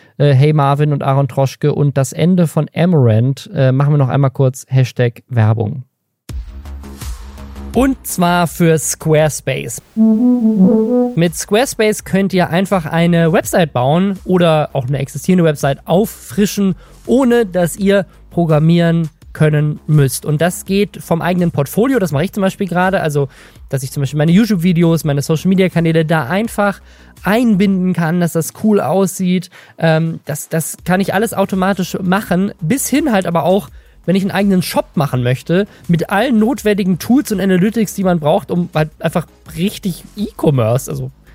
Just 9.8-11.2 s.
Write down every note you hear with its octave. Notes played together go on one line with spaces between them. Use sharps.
A3
B3
A3
F#3
B3
A3
B3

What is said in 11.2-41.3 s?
Mit Squarespace könnt ihr einfach eine Website bauen oder auch eine existierende Website auffrischen, ohne dass ihr programmieren können müsst. Und das geht vom eigenen Portfolio, das mache ich zum Beispiel gerade, also dass ich zum Beispiel meine YouTube-Videos, meine Social-Media-Kanäle da einfach einbinden kann, dass das cool aussieht. Ähm, das, das kann ich alles automatisch machen, bis hin halt aber auch wenn ich einen eigenen Shop machen möchte, mit allen notwendigen Tools und Analytics, die man braucht, um halt einfach richtig E-Commerce, also